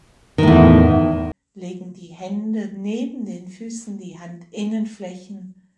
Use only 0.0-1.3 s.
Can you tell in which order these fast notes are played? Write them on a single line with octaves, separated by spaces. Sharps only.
D#3 A2 E2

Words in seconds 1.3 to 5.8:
legen die Hände neben den Füßen, die Handinnenflächen